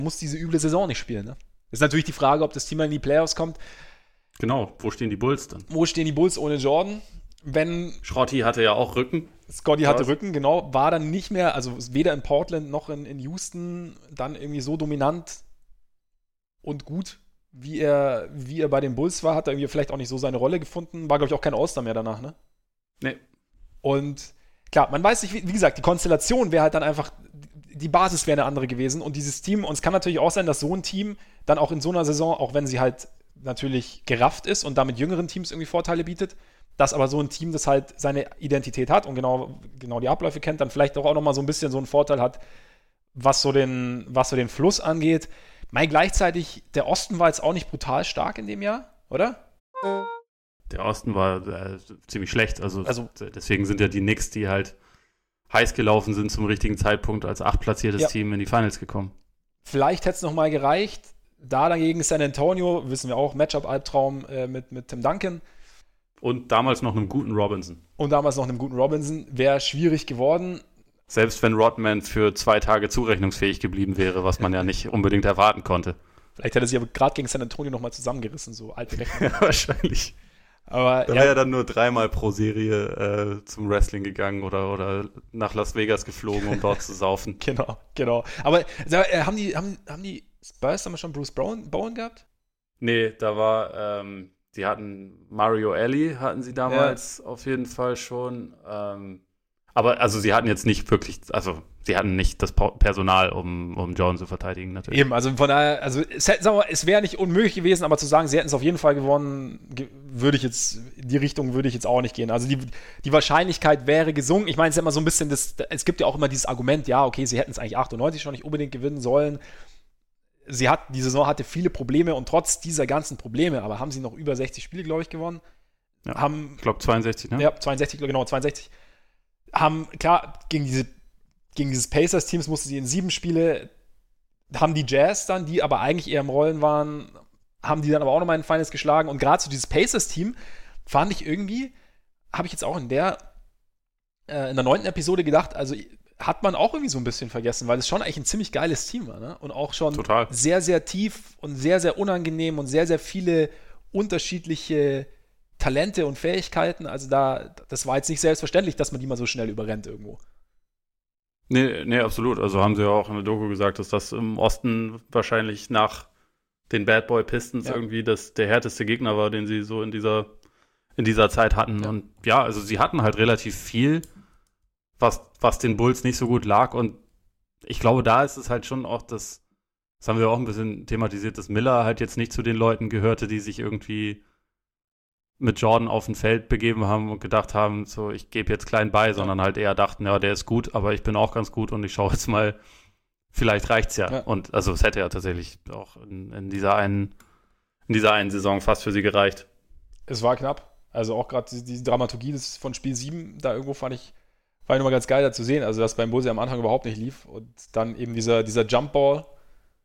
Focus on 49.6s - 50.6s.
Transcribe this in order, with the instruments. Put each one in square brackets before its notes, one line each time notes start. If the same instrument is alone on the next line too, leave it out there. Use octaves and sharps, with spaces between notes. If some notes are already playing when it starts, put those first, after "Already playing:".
[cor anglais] C5
[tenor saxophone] G3 [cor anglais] A#4